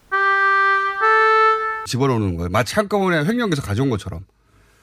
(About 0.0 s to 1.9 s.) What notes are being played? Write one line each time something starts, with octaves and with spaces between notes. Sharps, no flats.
G4
A4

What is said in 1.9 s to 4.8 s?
집어넣는 거예요. 마치 한꺼번에 횡령해서 가져온 것처럼.